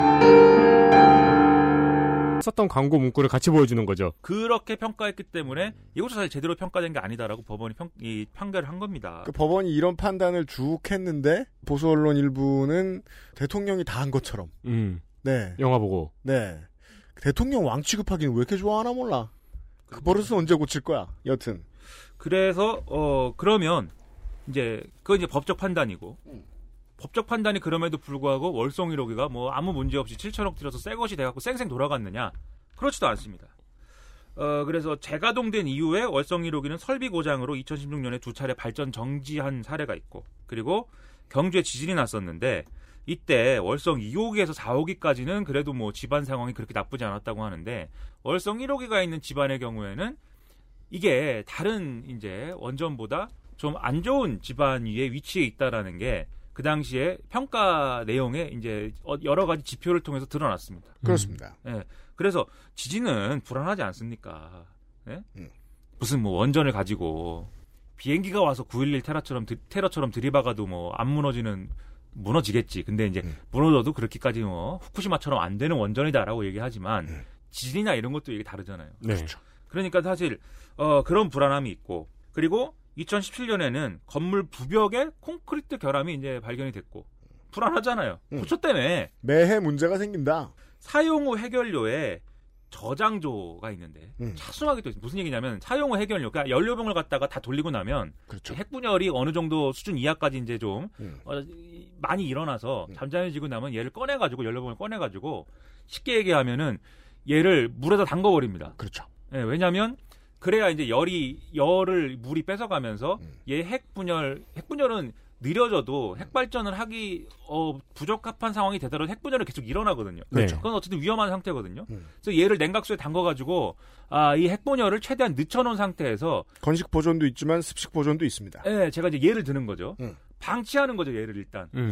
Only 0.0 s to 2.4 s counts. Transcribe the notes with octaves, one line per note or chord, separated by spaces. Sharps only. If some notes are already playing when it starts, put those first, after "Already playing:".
Already playing: D2 D3 G5 A5
G3 A#4
A#3
D2 G5
D3